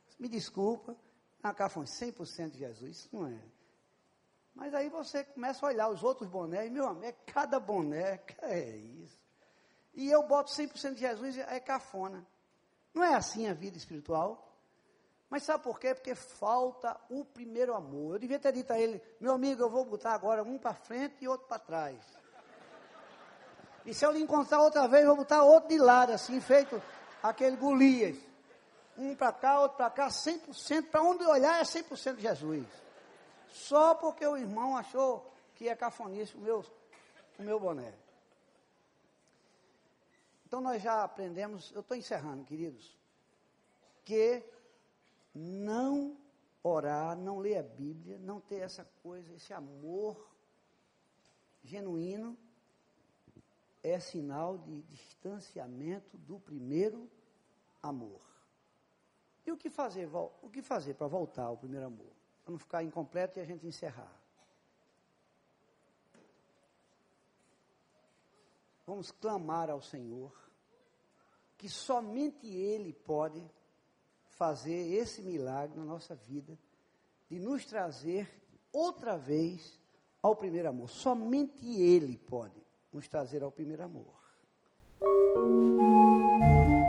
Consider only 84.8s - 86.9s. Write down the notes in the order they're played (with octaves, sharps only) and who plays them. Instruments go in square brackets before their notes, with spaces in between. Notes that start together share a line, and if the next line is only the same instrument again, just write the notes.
[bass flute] G4 [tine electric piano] D5 D#5 C#6
[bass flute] A#3 [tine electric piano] F#4 A#4
[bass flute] A3 [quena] G#5
[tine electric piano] G#1 E2 [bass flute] D3 [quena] F5
[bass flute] D4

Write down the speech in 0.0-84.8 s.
Me desculpa, é uma cafonice, 100% Jesus. Isso não é. Mas aí você começa a olhar os outros bonés, e, meu amigo, é cada boné, é isso. E eu boto 100% de Jesus, é cafona. Não é assim a vida espiritual? Mas sabe por quê? Porque falta o primeiro amor. Eu devia ter dito a ele, meu amigo, eu vou botar agora um para frente e outro para trás. E se eu lhe encontrar outra vez, vou botar outro de lado, assim, feito aquele Golias. Um para cá, outro para cá, 100%, para onde olhar é 100% de Jesus só porque o irmão achou que é cafonice o meu, o meu boné. Então nós já aprendemos, eu estou encerrando, queridos, que não orar, não ler a Bíblia, não ter essa coisa, esse amor genuíno, é sinal de distanciamento do primeiro amor. E o que fazer, o que fazer para voltar ao primeiro amor? para não ficar incompleto e a gente encerrar. Vamos clamar ao Senhor, que somente Ele pode fazer esse milagre na nossa vida, de nos trazer outra vez ao primeiro amor. Somente Ele pode nos trazer ao primeiro amor.